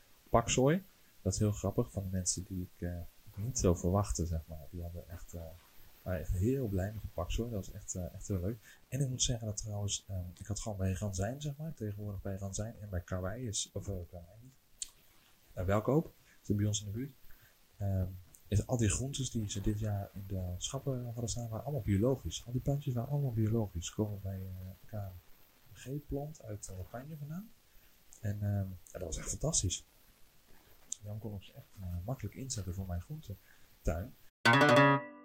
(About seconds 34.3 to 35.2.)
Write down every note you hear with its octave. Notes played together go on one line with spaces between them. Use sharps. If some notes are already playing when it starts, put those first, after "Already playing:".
A#2
C#3
D3
B2
C#3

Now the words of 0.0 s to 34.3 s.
Paksoi. Dat is heel grappig van de mensen die ik niet zo verwachtte, zeg maar. Die hadden echt, echt heel blij met paksoi. Dat was echt, echt heel leuk. En ik moet zeggen dat trouwens, ik had gewoon bij Ranzijn, zeg maar. Tegenwoordig bij Ranzijn en bij Karwei is, of Karwei niet. Welkoop. Zit bij ons in de buurt. Is al die groentes die ze dit jaar in de schappen hadden staan, waren allemaal biologisch. Al die plantjes waren allemaal biologisch. Komen bij uh, KG-plant uit uh, Spanje vandaan. En ja, dat was echt fantastisch. Dan kon ze echt uh, makkelijk inzetten voor mijn groentetuin